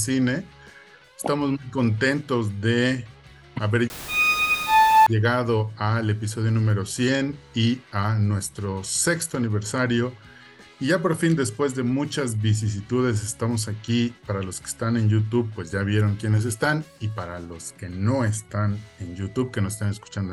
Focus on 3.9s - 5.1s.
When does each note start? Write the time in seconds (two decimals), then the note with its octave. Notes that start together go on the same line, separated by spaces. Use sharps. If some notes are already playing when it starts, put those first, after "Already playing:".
4.10 D#6
4.68 A5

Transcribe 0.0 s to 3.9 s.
Cine. Estamos muy contentos de haber